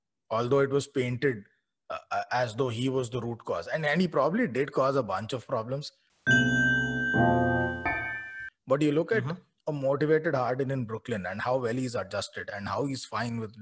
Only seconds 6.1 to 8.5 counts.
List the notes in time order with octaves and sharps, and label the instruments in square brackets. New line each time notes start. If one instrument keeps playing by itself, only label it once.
[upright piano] B1 C3 [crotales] G6 F#7
[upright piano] F2 B2 F3
A6 C#7 D7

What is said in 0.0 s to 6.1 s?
although it was painted uh, uh, as though he was the root cause, and and he probably did cause a bunch of problems.